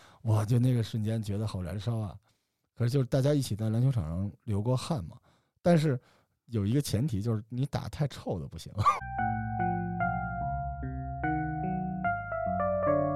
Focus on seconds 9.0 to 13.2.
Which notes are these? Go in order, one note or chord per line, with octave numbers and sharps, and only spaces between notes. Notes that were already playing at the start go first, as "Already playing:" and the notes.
Already playing: B1 G5
A2 F#5
F3 F#5
B1 F5
C#2
C3
D#3 F#5
F#3
G#1 F5
E5
F#2
D5
D5
D3 C#5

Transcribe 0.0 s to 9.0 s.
我就那个瞬间觉得好燃烧啊！可是就是大家一起在篮球场上流过汗嘛，但是有一个前提就是你打太臭的不行，